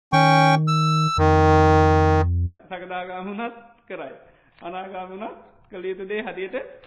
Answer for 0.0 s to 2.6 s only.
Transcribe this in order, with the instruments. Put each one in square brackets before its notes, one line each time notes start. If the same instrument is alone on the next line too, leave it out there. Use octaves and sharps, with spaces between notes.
[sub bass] D#3 [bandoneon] C#4 G5 C#6
[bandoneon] E6
[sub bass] F2 [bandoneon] D#3